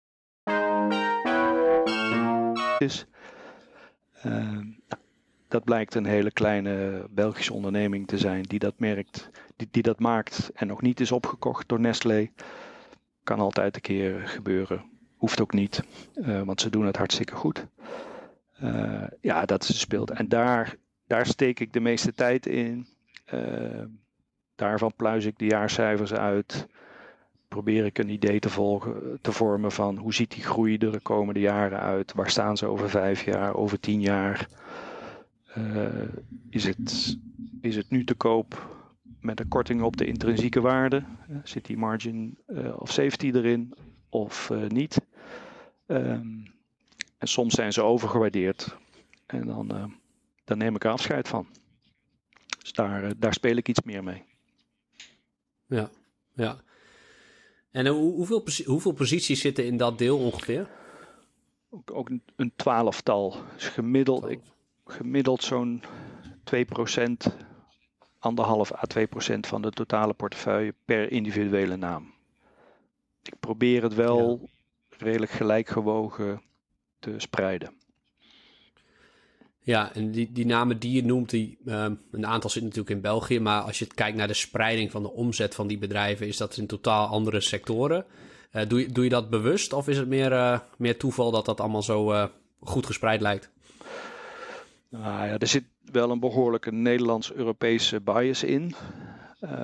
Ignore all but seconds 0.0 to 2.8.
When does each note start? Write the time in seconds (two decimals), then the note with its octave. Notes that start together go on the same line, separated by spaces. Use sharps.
0.47 G#3 D#4 C5
0.90 A#4 G5 A#5
1.25 B3 E4 B4 C#5 G5
1.86 A2 C#6 F6 G6 E7
2.11 A#2 A#3
2.56 D#5 F#5 C#6 E6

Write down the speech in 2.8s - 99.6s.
is. Uh, dat blijkt een hele kleine Belgische onderneming te zijn die dat, merkt, die, die dat maakt en nog niet is opgekocht door Nestlé. Kan altijd een keer gebeuren. Hoeft ook niet, uh, want ze doen het hartstikke goed. ja, dat speelt. En daar, daar steek ik de meeste tijd in. daarvan pluis ik de jaarcijfers uit probeer ik een idee te, volgen, te vormen van hoe ziet die groei er de komende jaren uit? Waar staan ze over vijf jaar, over tien jaar? Uh, is, het, is het nu te koop met een korting op de intrinsieke waarde? Uh, zit die margin uh, of safety erin of niet? Um, en soms zijn ze overgewaardeerd. En dan, dan neem ik er afscheid van. Dus daar, daar speel ik iets meer mee. Ja, ja. En hoeveel, hoeveel posities zitten in dat deel ongeveer? Ook, ook een, twaalftal. Dus gemiddeld, ik, gemiddeld zo'n 2%, anderhalf à 2% van de totale portefeuille per individuele naam. Ik probeer het wel redelijk gelijk gewogen te spreiden. Ja, en die, die namen die je noemt, die, uh, een aantal zit natuurlijk in België, maar als je kijkt naar de spreiding van de omzet van die bedrijven, is dat in totaal andere sectoren. Uh, doe, je, doe je dat bewust of is het meer, uh, meer toeval dat dat allemaal zo goed gespreid lijkt? Nou ja, er zit wel een behoorlijke Nederlands-Europese bias in.